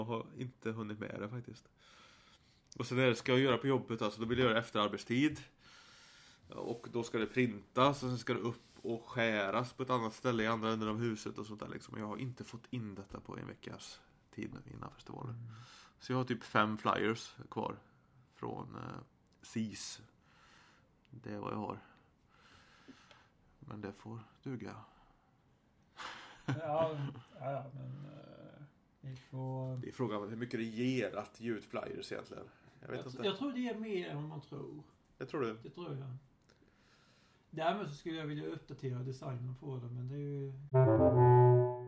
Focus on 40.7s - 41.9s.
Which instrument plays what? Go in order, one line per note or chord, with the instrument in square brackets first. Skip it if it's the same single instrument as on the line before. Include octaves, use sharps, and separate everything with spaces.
[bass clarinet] C3
A2
F2
B2